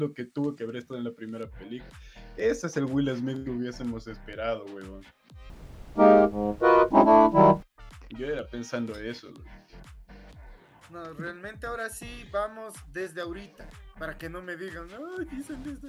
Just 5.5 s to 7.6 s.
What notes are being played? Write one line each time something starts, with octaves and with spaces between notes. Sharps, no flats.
G#3 A#3 D#4 G4 A#4
G#2
F4 F#4 A#4 B4 D#5
F#3 G#3 C4 C#4 D#4 E4
A3 D4 E4
D#3 F#3 G3 E4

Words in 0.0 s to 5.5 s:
lo que tuvo que haber estado en la primera película. Ese es el Will Smith que hubiésemos esperado, weón.